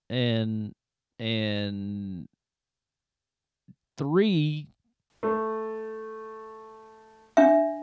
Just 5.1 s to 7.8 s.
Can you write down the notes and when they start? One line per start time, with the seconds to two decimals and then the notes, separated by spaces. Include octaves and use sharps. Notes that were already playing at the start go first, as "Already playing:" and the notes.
5.23 A3
7.37 D4 E5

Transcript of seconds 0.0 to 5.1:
and and three.